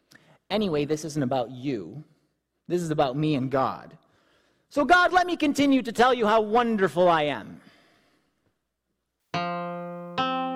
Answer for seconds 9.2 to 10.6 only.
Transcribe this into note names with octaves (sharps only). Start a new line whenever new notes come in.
F3
C4